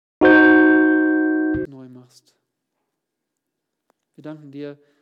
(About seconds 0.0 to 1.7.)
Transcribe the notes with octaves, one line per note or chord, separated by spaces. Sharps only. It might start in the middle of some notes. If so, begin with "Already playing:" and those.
D#4 F#4 C5 G6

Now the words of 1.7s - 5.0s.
neu machst. Wir danken dir